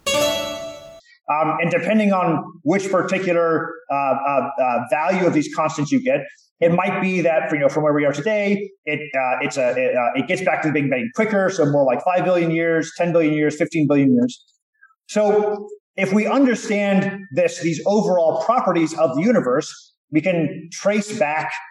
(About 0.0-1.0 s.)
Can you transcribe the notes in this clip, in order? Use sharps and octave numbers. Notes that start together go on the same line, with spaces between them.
C#5
D4
E5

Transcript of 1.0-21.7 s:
Um, and depending on which particular uh, uh, uh, value of these constants you get, it might be that for, you know from where we are today, it uh, it's a it, uh, it gets back to the Big Bang quicker, so more like five billion years, ten billion years, fifteen billion years. So if we understand this, these overall properties of the universe, we can trace back